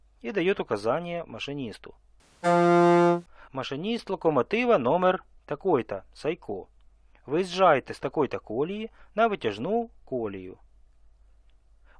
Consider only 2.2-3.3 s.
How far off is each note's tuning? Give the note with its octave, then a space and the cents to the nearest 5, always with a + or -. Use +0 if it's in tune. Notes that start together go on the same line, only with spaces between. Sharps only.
F3 -15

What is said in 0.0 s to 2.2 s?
и дает указание машинисту.